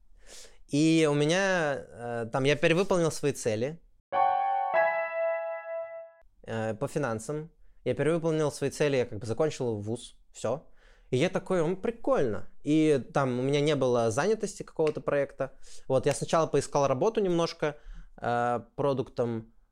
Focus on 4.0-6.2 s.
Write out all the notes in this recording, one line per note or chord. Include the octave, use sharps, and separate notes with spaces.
C#5 F#5 G5 A5 C#6
E5 G#5 B5 G#6 B6 E7